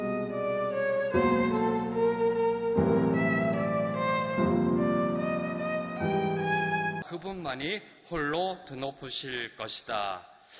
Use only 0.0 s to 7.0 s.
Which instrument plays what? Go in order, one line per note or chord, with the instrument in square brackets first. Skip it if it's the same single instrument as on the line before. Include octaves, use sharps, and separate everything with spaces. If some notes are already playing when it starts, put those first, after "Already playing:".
Already playing: [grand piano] C2 B2 G#3 [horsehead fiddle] D#5
[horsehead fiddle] D5
C#5
[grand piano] C#2 B2 F#3 A#3 [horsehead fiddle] C5
[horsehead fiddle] A4
A#4
A#4
[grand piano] B1 A2 E3 G3 C4 [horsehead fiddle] A#4
[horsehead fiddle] E5
D5
C5
[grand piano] G1 F2 C3 F3 A#3
[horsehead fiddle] D5
D#5
D#5
[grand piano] G#2 E3 G3 [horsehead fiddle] G5
[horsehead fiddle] G#5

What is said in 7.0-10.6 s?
그분만이 홀로 드높으실 것이다.